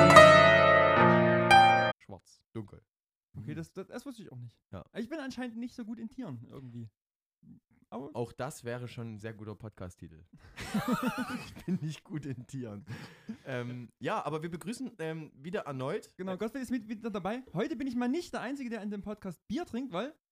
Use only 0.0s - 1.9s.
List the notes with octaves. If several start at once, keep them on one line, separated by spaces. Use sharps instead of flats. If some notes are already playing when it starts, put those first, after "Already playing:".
Already playing: F#2 D3 F3 E5
E5
D#5
A#2 F3
G5